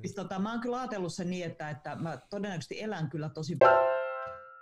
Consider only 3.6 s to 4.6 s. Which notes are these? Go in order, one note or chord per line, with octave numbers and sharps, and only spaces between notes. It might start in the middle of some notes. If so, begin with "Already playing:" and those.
C5 E5 G5 A5 E6 F6